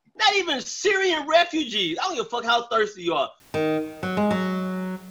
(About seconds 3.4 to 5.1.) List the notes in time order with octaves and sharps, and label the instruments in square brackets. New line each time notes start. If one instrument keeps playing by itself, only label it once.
[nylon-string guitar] D#3
F#3
G#3
F#3